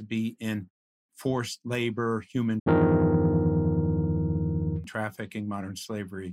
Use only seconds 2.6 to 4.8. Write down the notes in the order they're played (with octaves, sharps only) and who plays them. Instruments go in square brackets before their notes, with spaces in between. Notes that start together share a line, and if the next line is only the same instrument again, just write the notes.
[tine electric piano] E2 G2 D#3 F3 A#4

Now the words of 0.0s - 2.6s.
be in forced labor, human